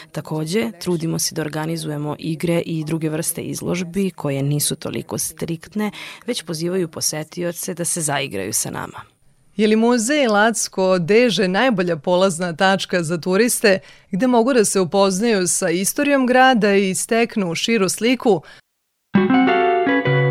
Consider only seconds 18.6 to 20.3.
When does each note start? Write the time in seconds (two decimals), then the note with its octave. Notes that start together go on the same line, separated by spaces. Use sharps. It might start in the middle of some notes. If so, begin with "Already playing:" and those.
19.15 G3 F#4
19.30 C4 F#5
19.47 F#4 G4 A4 F5
19.87 C#4 B4
20.05 C#3 F#4 B4